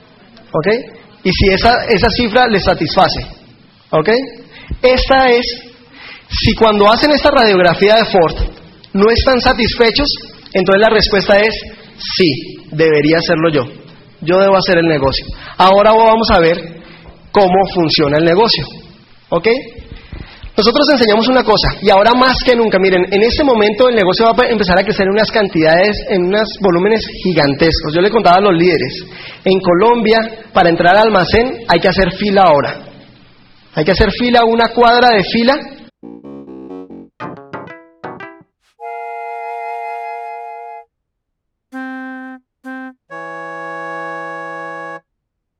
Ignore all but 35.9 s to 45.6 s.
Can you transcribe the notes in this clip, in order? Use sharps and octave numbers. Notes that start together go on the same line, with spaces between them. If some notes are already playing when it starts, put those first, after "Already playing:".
A#1
C#2
C2
F#2
F#1
B1 F2 D3 F3 D4 D#5
C#3
G2 C3 F3 G#3 C#4
E4 B4
G2 B2 D#3 E3 F#3 B3
E4 G4
A#4 F5 G#5
C4
C4
E3 C#5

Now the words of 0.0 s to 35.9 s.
¿Ok? Y si esa, esa cifra le satisface. ¿Ok? Esta es, si cuando hacen esta radiografía de Ford no están satisfechos, entonces la respuesta es sí, debería hacerlo yo yo debo hacer el negocio. Ahora vamos a ver cómo funciona el negocio. ¿Ok? Nosotros enseñamos una cosa, y ahora más que nunca, miren, en este momento el negocio va a empezar a crecer en unas cantidades, en unos volúmenes gigantescos. Yo le contaba a los líderes, en Colombia, para entrar al almacén hay que hacer fila ahora. Hay que hacer fila, una cuadra de fila,